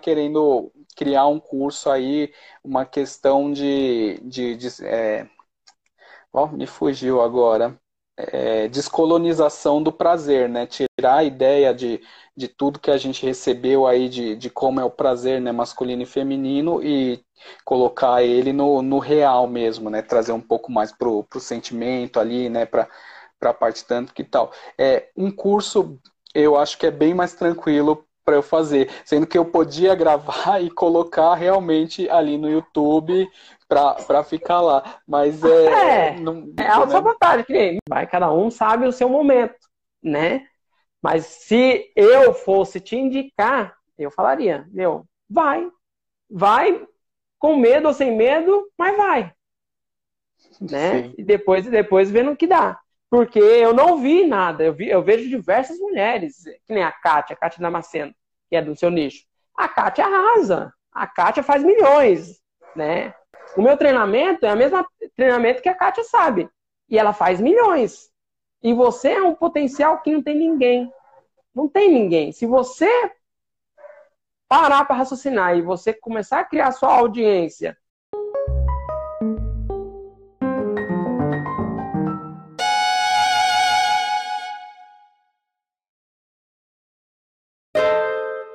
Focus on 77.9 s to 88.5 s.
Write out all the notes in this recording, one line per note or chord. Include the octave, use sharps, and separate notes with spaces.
G#4
C#5
C2
B5
D#5
A3
G#1
G4
C4
G#3
A#6
F3
B3
D3
A#6
C6
A1
G5
D#3
E6
F#5 G#5
A4 C5 D#5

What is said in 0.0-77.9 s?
querendo criar um curso aí, uma questão de. de, de é... me fugiu agora. É, descolonização do prazer, né? Tirar a ideia de, de tudo que a gente recebeu aí de, de como é o prazer, né? Masculino e feminino e colocar ele no, no real mesmo, né? Trazer um pouco mais pro, pro sentimento ali, né? Pra, para a parte tanto que tal. É um curso eu acho que é bem mais tranquilo para eu fazer, sendo que eu podia gravar e colocar realmente ali no YouTube para ficar lá, mas é é, não, é a sua né? vontade, que vai cada um sabe o seu momento, né? Mas se eu fosse te indicar, eu falaria, meu, vai, vai com medo ou sem medo, mas vai, né? Sim. E depois depois vendo o que dá. Porque eu não vi nada. Eu, vi, eu vejo diversas mulheres, que nem a Kátia, a Kátia Damasceno, que é do seu nicho. A Kátia arrasa. A Kátia faz milhões, né? O meu treinamento é o mesmo treinamento que a Kátia sabe. E ela faz milhões. E você é um potencial que não tem ninguém. Não tem ninguém. Se você parar para raciocinar e você começar a criar sua audiência